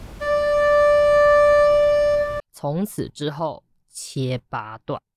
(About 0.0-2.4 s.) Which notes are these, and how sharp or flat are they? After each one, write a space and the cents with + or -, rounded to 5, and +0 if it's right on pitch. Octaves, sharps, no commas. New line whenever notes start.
D5 +0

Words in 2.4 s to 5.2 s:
从此之后切八段。